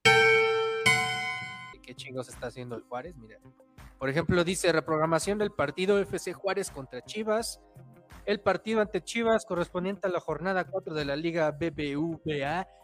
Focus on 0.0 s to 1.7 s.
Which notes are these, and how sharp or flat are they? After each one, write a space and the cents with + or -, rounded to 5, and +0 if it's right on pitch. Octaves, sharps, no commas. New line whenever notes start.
A4 +25 G5 +0
F#5 +0 C6 -30